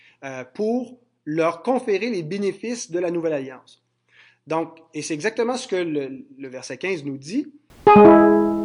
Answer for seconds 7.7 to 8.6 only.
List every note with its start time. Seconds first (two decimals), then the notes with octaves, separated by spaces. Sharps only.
7.87 G#4
7.96 G#3
8.05 E4